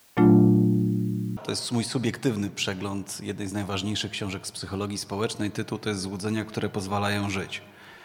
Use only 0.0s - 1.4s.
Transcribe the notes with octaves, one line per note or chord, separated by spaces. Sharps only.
A#2 F#3 A3 D4 F4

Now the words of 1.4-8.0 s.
to jest mój subiektywny przegląd jednej z najważniejszych książek z psychologii społecznej. Tytuł to jest Złudzenia, które pozwalają żyć.